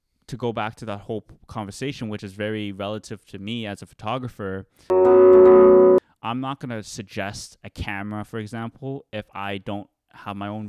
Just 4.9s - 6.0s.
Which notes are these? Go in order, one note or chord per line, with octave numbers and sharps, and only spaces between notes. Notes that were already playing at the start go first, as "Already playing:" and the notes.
Already playing: F#2 F#3
B2 B3
A3
B3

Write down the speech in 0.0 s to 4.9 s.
to go back to that whole conversation, which is very relative to me as a photographer,